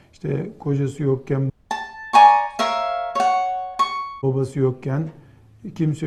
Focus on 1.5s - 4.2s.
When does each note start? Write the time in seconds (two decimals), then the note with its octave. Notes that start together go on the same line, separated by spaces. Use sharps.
1.71 A5
2.13 D5 G#5 A#5 C#6
2.59 A#4 C#5 E5 F5
3.15 C#5 F#5
3.79 C#6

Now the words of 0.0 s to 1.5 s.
İşte kocası yokken,